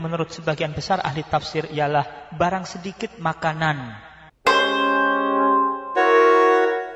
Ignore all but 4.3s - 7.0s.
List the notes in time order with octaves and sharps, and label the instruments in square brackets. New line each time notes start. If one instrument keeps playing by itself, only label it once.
[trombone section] G#3 C#4 G4 [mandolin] C5
[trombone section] E4 A#4 [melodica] F#4 C#5